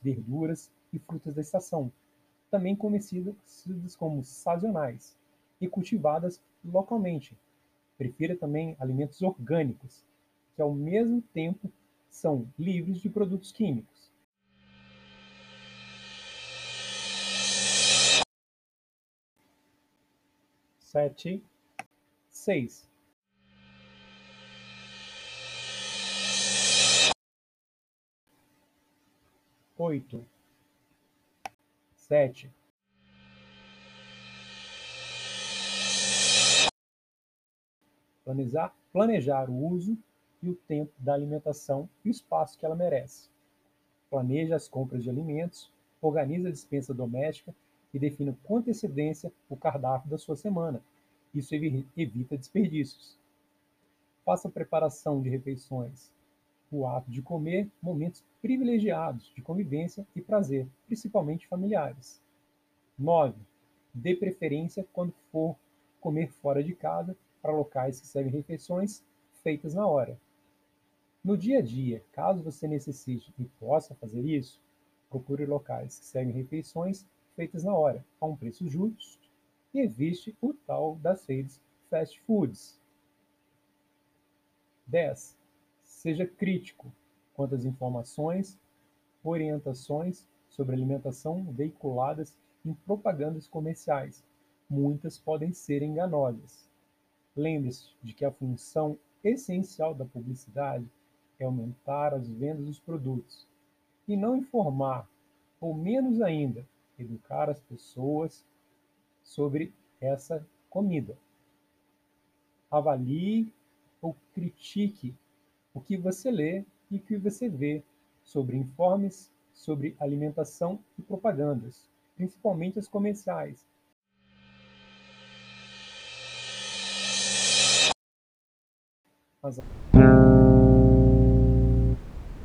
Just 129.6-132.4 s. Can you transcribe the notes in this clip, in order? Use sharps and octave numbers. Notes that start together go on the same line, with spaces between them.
A#1 C3 G#3